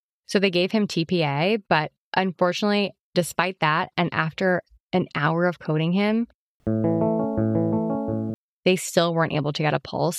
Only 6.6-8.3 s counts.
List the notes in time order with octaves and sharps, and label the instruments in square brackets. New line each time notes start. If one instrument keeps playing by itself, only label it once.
[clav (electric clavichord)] A2
E3
A3
C#4
A2
E3
A3
C#4
A2